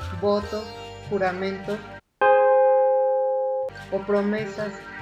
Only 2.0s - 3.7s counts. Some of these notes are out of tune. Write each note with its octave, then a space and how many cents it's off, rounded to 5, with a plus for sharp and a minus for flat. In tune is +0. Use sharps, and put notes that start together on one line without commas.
G#4 +0 C5 +0 G#5 -15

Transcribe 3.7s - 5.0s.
o promesas,